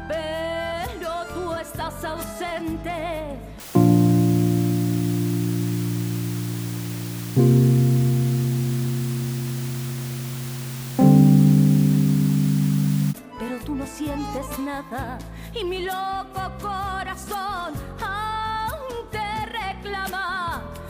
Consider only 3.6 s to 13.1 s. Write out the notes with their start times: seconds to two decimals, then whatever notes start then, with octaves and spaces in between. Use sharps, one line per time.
3.75 A#2 F3 D4 F4
7.37 C3 A#3 F4
10.99 D3 G3 C4